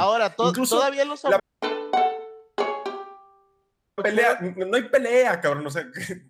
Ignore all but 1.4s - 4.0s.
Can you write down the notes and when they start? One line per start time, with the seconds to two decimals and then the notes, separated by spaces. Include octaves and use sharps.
1.62 D4 A4 B4
1.93 A4 F#5
2.58 G#4 C#5
2.86 G4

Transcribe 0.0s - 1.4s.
Ahora, todavía los abucheos...